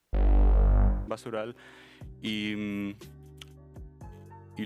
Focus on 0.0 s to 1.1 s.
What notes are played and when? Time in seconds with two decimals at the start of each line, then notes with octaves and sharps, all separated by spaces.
0.13 G1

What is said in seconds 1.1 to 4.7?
basural. Y mm, y,